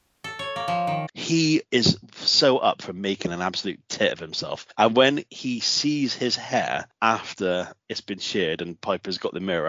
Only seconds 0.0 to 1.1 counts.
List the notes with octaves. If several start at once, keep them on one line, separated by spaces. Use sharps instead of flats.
A4
C#5
A#3
F3
D#3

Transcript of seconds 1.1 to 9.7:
He is so up for making an absolute tit of himself. And when he sees his hair after it's been sheared and Piper's got the mirror